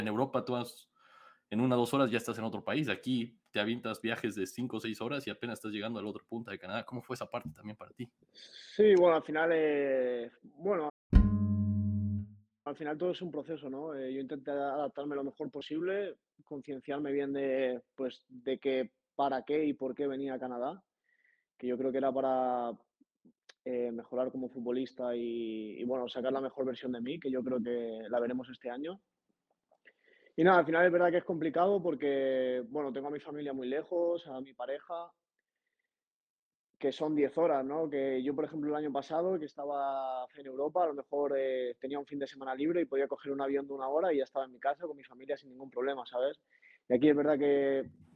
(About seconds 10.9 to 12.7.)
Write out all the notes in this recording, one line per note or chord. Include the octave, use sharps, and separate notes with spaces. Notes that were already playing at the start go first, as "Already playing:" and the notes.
G2 G#3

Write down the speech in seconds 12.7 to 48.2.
al final todo es un proceso, ¿no? Eh, yo intenté adaptarme lo mejor posible, concienciarme bien de, pues, de qué, para qué y por qué venía a Canadá, que yo creo que era para, eh, mejorar como futbolista y, bueno, sacar la mejor versión de mí, que yo creo que la veremos este año. Y nada, al final es verdad que es complicado porque, bueno, tengo a mi familia muy lejos, a mi pareja, que son 10 horas, ¿no? Que yo, por ejemplo, el año pasado, que estaba en Europa, a lo mejor eh, tenía un fin de semana libre y podía coger un avión de una hora y ya estaba en mi casa con mi familia sin ningún problema, ¿sabes? Y aquí es verdad que